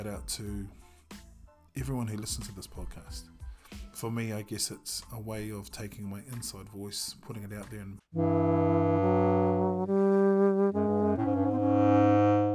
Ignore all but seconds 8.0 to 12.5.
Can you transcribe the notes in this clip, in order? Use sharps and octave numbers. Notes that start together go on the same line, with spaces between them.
G2 E3
F#3
G3
F#2 G#3
G2
F#2
A2 C#4
G#2
G2
G#2
C4
C#4